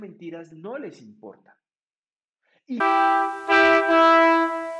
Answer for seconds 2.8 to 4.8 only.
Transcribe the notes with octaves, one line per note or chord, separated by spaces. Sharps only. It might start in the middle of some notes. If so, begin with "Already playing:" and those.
Already playing: E4 G4
E4 G4
E4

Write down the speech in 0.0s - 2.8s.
mentiras, no les importa. Y